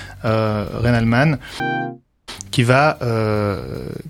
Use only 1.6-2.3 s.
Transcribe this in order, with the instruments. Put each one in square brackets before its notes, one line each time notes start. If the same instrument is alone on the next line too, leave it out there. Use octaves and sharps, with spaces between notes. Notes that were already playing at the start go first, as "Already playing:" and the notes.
Already playing: [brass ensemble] C3 D#3 A#3 F4 G5